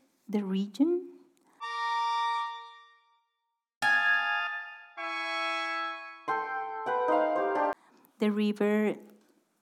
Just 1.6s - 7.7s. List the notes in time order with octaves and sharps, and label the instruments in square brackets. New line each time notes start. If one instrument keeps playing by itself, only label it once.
[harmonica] A#4 A#5 D6
[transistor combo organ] F5 A5 D#6 [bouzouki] G#5
[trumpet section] E4 E5 G#5 C#6
[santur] A4 G5 C6
B4 F#5 G5
D#4 C5 F5
G4 C5
D4 G4 C5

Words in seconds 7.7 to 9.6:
The river